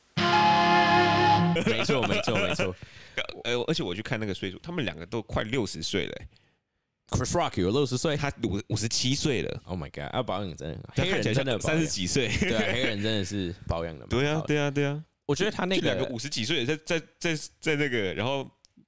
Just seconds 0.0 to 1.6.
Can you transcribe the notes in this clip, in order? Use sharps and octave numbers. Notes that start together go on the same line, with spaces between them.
G#2 F3 F4
G#5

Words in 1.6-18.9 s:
没错，没错，没错。呃，而且我去看那个岁数，他们两个都快六十岁了欸，Chris Rock 有六十岁他五五十七岁了，，Oh my God，啊，保养真的，他黑看起来像人真的三十，几岁。对啊，黑人真的是保养的蛮 对啊。对啊，对啊。我觉得他那个两个五十几岁的在在在在那个，然后